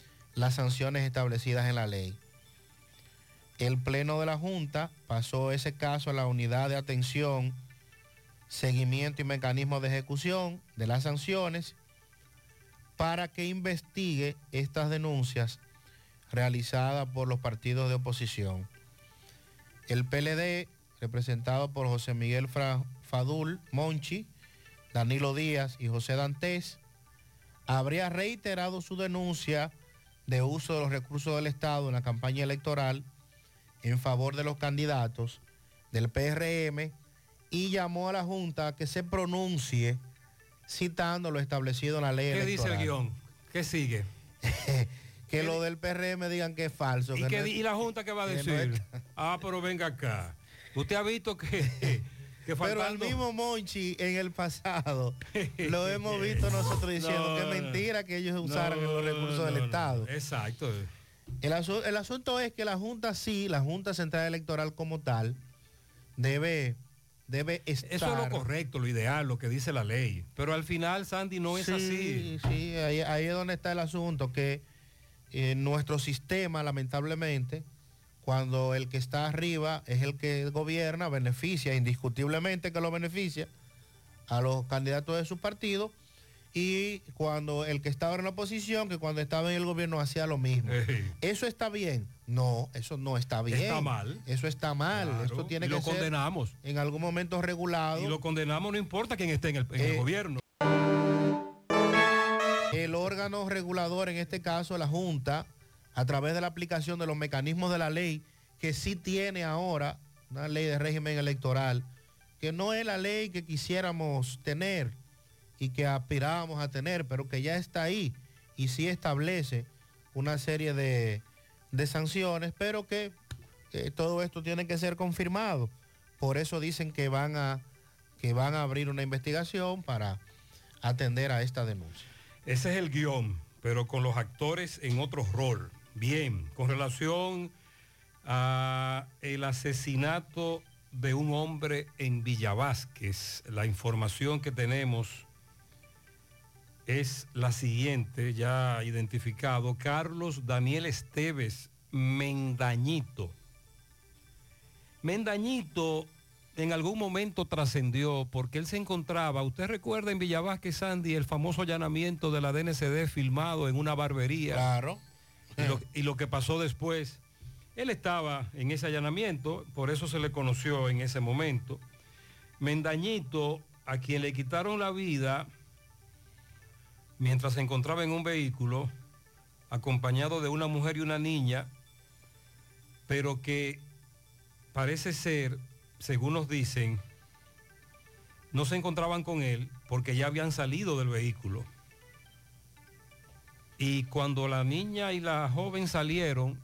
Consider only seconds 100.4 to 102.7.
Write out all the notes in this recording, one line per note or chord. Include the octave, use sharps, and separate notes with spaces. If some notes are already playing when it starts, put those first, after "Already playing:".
D#3 G3 D4
E3 G#3 A4 D5
A3 E5 G#5 A5 C#6 G#6
D#5 E5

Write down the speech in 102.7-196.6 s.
El órgano regulador, en este caso la Junta, a través de la aplicación de los mecanismos de la ley, que sí tiene ahora una ley de régimen electoral, que no es la ley que quisiéramos tener y que aspirábamos a tener, pero que ya está ahí y sí establece una serie de, de sanciones, pero que, todo esto tiene que ser confirmado. Por eso dicen que van a, que van a abrir una investigación para atender a esta denuncia. Ese es el guion, pero con los actores en otro rol. Bien, con relación a el asesinato de un hombre en Villavásquez, la información que tenemos es la siguiente, ya identificado, Carlos Daniel Esteves Mendañito. Mendañito en algún momento trascendió porque él se encontraba, usted recuerda en Villavásquez, Sandy, el famoso allanamiento de la DNCD filmado en una barbería. Claro. Y lo, y lo que pasó después. Él estaba en ese allanamiento, por eso se le conoció en ese momento. Mendañito, a quien le quitaron la vida mientras se encontraba en un vehículo, acompañado de una mujer y una niña, pero que parece ser, según nos dicen, no se encontraban con él porque ya habían salido del vehículo. Y cuando la niña y la joven salieron,